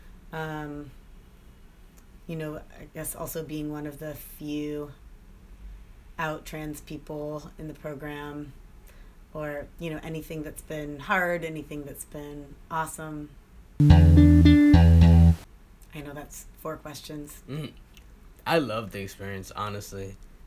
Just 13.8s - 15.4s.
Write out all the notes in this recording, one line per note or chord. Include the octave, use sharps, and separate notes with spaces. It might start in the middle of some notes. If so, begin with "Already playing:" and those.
Already playing: D3
E2
D4
D4
E2
E2